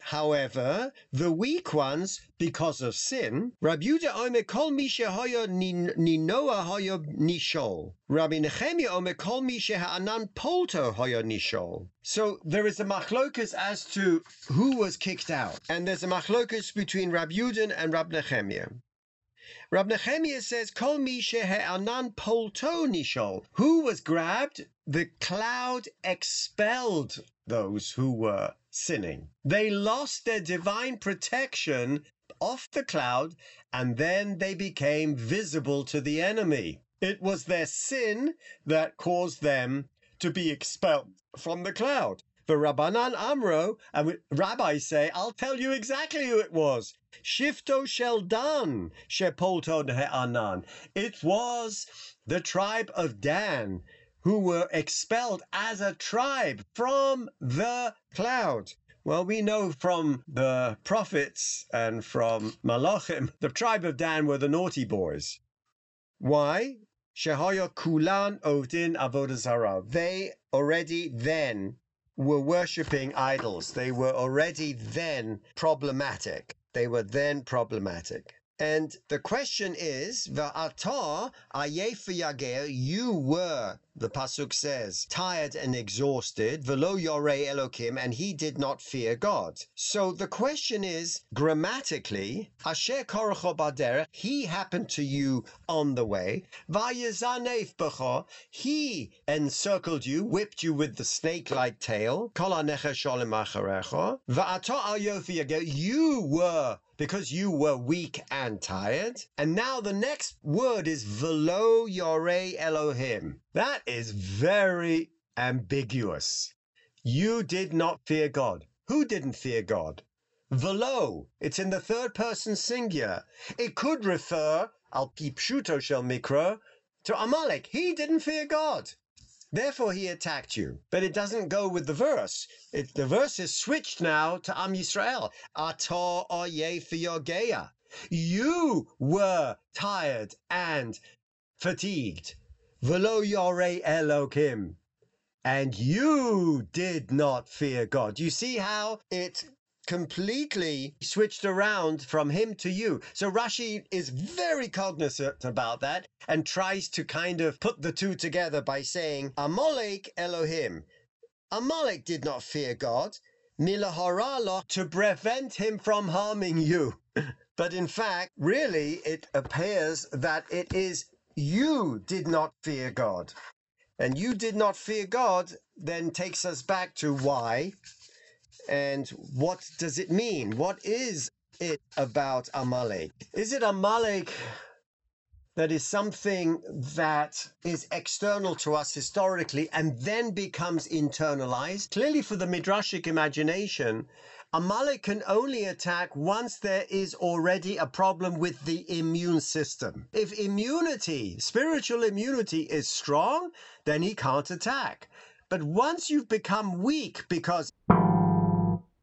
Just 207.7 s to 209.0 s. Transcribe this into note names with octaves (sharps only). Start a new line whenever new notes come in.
G#1 F3 G3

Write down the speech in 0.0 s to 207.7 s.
however, the weak ones, because of sin, Rabbi Yudah Omer kol mi shehoyo ninoa hoyo nishol. Rabbi Nechemia Omer kol mi sheha'anan polto hoyo nishol. So there is a machlokas as to who was kicked out. And there's a machlokas between Rabbi Yudah and Rabbi Nechemia. Rab Nehemiah says, Kol mi anan polto nishol. Who was grabbed? The cloud expelled those who were sinning. They lost their divine protection off the cloud, and then they became visible to the enemy. It was their sin that caused them to be expelled from the cloud. The Rabbanan Amro, and rabbis say, I'll tell you exactly who it was. Shifto Sheldan, Shepolton He'anan. It was the tribe of Dan who were expelled as a tribe from the cloud. Well, we know from the prophets and from Malachim, the tribe of Dan were the naughty boys. Why? Shehaya Kulan Odin Avodazara. They already then were worshipping idols. They were already then problematic. They were then problematic. And the question is, Va'ata ayef you were, the Pasuk says, tired and exhausted, velo yorei Elokim, and he did not fear God. So the question is, grammatically, asher korocho baderech, he happened to you on the way, va'yezanef b'cho, he encircled you, whipped you with the snake-like tail, kol anecha sholem acharecho, va'ata ayef you were because you were weak and tired. And now the next word is velo yorei Elohim. That is very ambiguous. You did not fear God. Who didn't fear God? Velo. It's in the third person singular. It could refer, al pipshuto shel mikro, to Amalek. He didn't fear God. Therefore he attacked you. But it doesn't go with the verse. It, the verse is switched now to Am Yisrael. Ator oye geya. You were tired and fatigued. Velo yore Elokim. And you did not fear God. You see how it completely switched around from him to you. So Rashi is very cognizant about that and tries to kind of put the two together by saying, Amalek Elohim. Amalek did not fear God. Milahorala to prevent him from harming you. but in fact, really, it appears that it is you did not fear God. And you did not fear God then takes us back to why and what does it mean? What is it about Amalek? Is it Amalek that is something that is external to us historically and then becomes internalized. Clearly, for the Midrashic imagination, a Amalek can only attack once there is already a problem with the immune system. If immunity, spiritual immunity, is strong, then he can't attack. But once you've become weak because